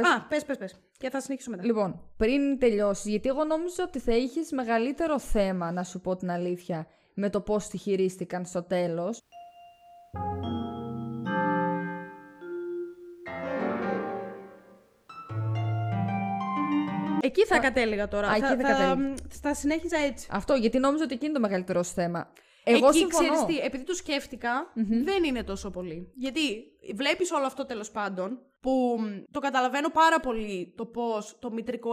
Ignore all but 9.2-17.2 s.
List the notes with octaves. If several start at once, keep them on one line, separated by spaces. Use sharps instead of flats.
F5
F#2 C4 G#4
C3 G#3 A#3 E4
F3 G3 D4 G4 E6
F4
F2 E5 A#6 C7
C#4 C5 D5
G3 A#3 C#4 F#4 A4
A#2 A3
G3 D#4 G4 A#4 C5 C#5
E6
A2
F5
G3
G5
C6
D4
A#5
G3
D#4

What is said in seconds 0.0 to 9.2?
πες. Α, πες, πες, πες. Και θα συνεχίσω μετά. Λοιπόν, πριν τελειώσεις, γιατί εγώ νόμιζα ότι θα είχες μεγαλύτερο θέμα, να σου πω την αλήθεια, με το πώς τη χειρίστηκαν στο τέλος.